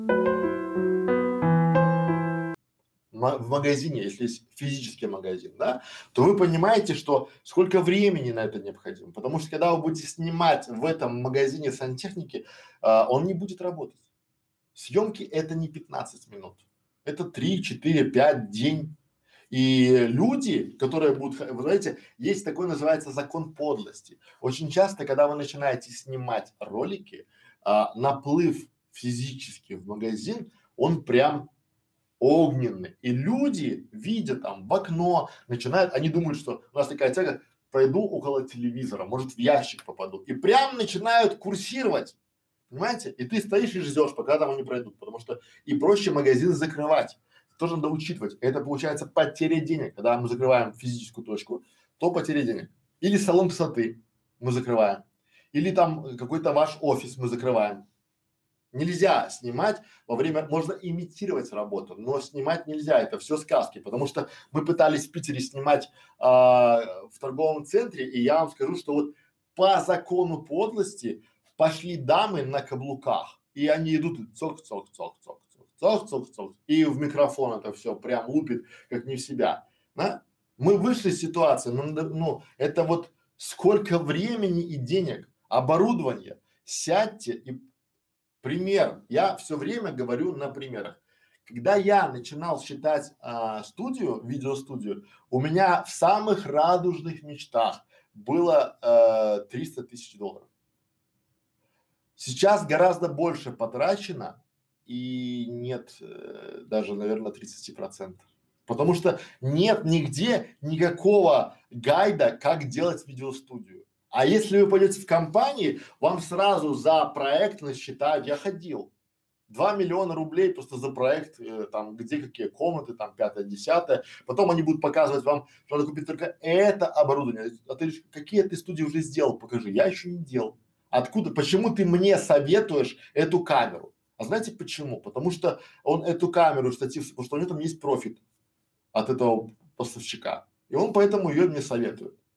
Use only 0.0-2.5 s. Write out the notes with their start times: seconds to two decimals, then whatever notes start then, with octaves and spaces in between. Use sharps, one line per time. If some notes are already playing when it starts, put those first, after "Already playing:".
Already playing: A3
0.09 F#3 B4
0.26 C5
0.43 E4
0.75 F#3
1.08 B3
1.42 E3
1.74 E3 C5
2.08 E4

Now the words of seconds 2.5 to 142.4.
в магазине, если есть физический магазин, да, то вы понимаете, что сколько времени на это необходимо, потому что когда вы будете снимать в этом магазине сантехники, а, он не будет работать. Съемки это не 15 минут, это 3, 4, 5 день. И люди, которые будут, вы знаете, есть такой называется закон подлости. Очень часто, когда вы начинаете снимать ролики, а, наплыв физически в магазин, он прям огненный. И люди, видя там в окно, начинают, они думают, что у нас такая тяга, пройду около телевизора, может в ящик попаду. И прям начинают курсировать. Понимаете? И ты стоишь и ждешь, пока там они пройдут, потому что и проще магазин закрывать. Тоже надо учитывать. Это получается потеря денег. Когда мы закрываем физическую точку, то потеря денег. Или салон красоты мы закрываем. Или там какой-то ваш офис мы закрываем. Нельзя снимать во время, можно имитировать работу, но снимать нельзя, это все сказки, потому что мы пытались в Питере снимать а, в торговом центре, и я вам скажу, что вот по закону подлости пошли дамы на каблуках, и они идут цок, цок, цок, цок, цок, и в микрофон это все прям лупит, как не в себя, да? Мы вышли из ситуации, ну, ну это вот сколько времени и денег оборудование. Сядьте и пример. Я все время говорю на примерах. Когда я начинал считать а, студию, видеостудию, у меня в самых радужных мечтах было а, 300 тысяч долларов. Сейчас гораздо больше потрачено и нет э, даже, наверное, 30 процентов. Потому что нет нигде никакого гайда, как делать видеостудию. А если вы пойдете в компании, вам сразу за проект насчитают, я ходил, 2 миллиона рублей просто за проект, э, там, где какие комнаты, там, пятое, десятое. Потом они будут показывать вам, что надо купить только это оборудование. А ты какие ты студии уже сделал, покажи. Я еще не делал. Откуда, почему ты мне советуешь эту камеру? А знаете почему? Потому что он эту камеру, штатив, потому что у него там есть профит от этого поставщика. И он поэтому ее мне советует.